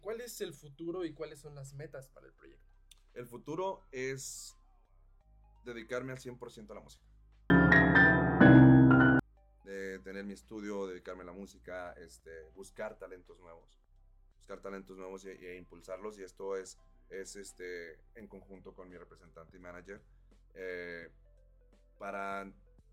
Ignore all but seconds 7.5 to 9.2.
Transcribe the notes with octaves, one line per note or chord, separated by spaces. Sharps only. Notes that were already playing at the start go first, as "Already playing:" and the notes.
Already playing: D2 C#3 F3 F6 G6 A6
G#6 A#6
G6 A6
C2 C3 D#3 G3 F#6 G#6
F6
F#6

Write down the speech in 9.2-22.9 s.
De tener mi estudio, dedicarme a la música, este, buscar talentos nuevos. Buscar talentos nuevos y impulsarlos. Y esto es, es este, en conjunto con mi representante y manager. eh, para